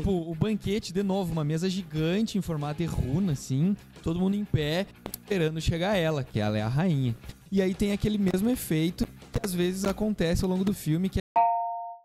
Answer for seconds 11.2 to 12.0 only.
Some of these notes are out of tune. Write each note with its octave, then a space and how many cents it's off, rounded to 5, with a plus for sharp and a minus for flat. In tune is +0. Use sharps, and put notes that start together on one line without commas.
F5 +0 A#5 -30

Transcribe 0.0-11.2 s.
Tipo, o banquete, de novo, uma mesa gigante em formato de runa, assim, todo mundo em pé, esperando chegar ela, que ela é a rainha. E aí tem aquele mesmo efeito que às vezes acontece ao longo do filme, que